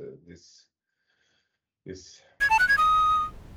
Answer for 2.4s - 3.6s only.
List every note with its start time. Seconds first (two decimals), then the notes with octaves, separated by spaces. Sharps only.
2.41 G#6
2.50 A5
2.59 F#6
2.69 G#6
2.78 D#6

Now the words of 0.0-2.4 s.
Uh, this this